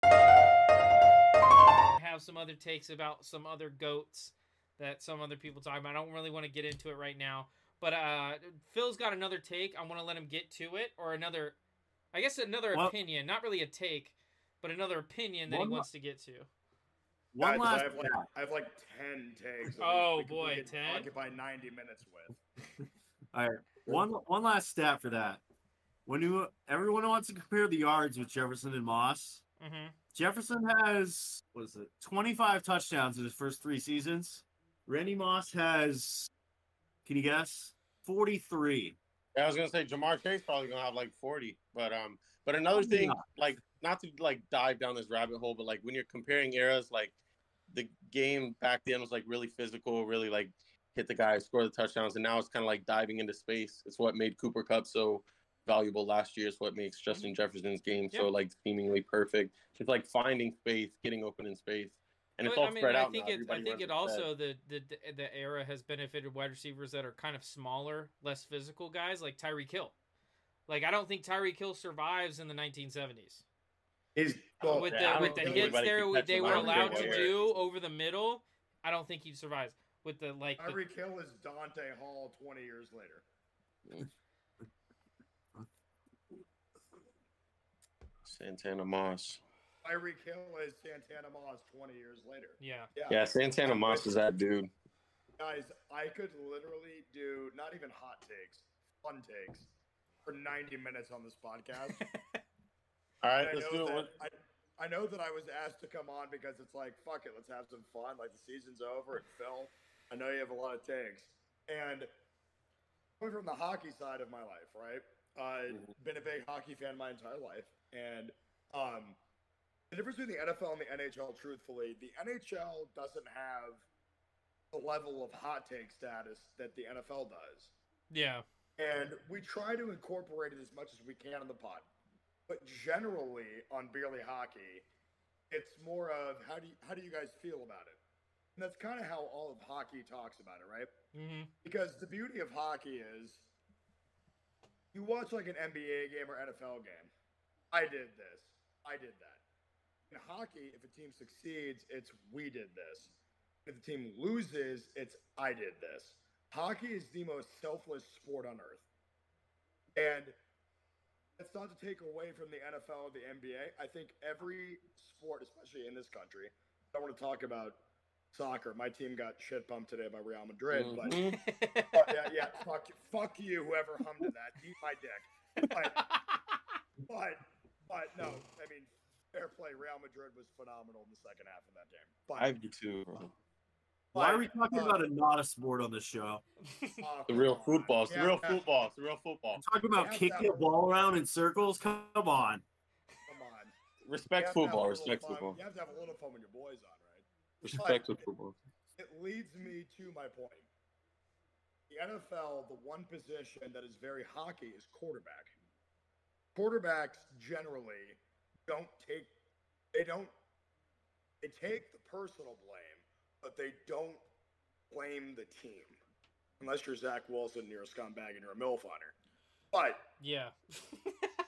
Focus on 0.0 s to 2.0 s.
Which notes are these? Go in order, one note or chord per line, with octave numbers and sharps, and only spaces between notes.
F5
D#5
F5
F#5
F5
D#5
F5
F5
F5
D#5
C6
C#6
C6
A5
A#5